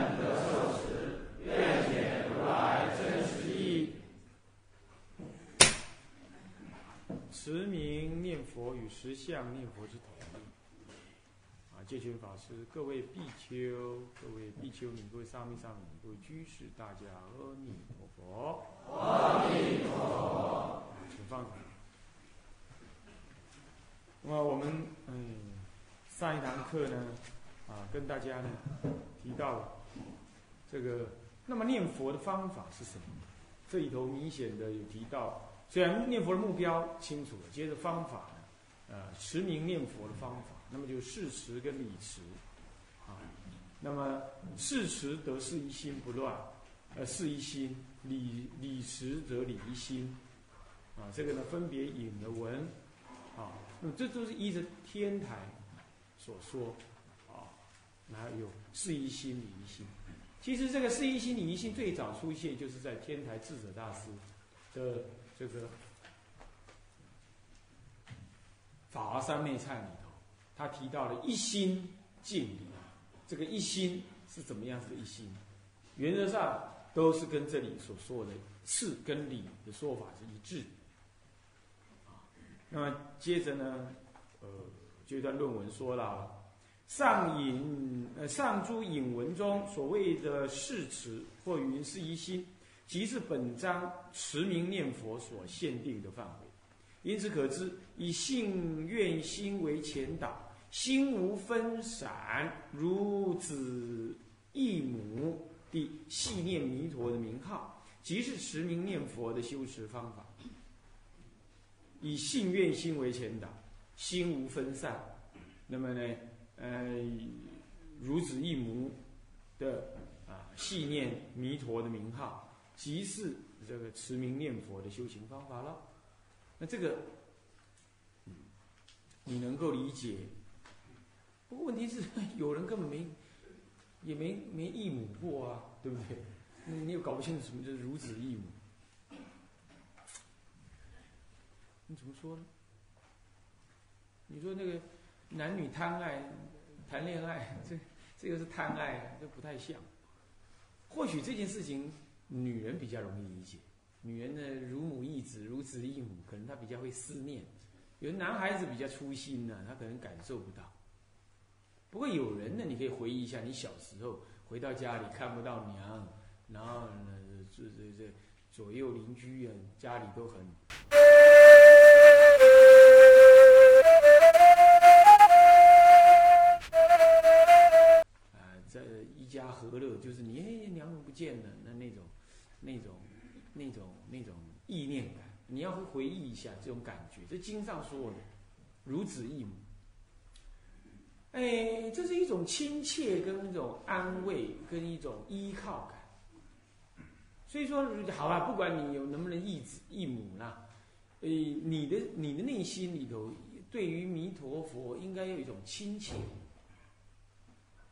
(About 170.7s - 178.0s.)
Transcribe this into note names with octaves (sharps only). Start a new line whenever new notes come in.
D5
C5
E5
D5
E5
E5
F5
F5
F5
G#5
G#5
F5
E5
F5
E5
E5
F5
E5